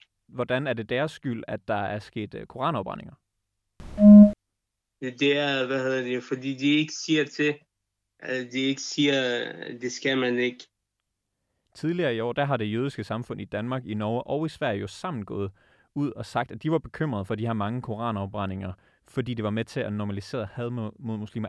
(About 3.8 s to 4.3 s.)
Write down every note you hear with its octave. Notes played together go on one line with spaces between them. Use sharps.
G#3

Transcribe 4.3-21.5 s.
Det, er, hvad hedder det, fordi de ikke siger til, at de ikke siger, at det skal man ikke. Tidligere i år, der har det jødiske samfund i Danmark, i Norge og i Sverige jo sammen gået ud og sagt, at de var bekymrede for de her mange koranopbrændinger, fordi det var med til at normalisere had mod, mod muslimer.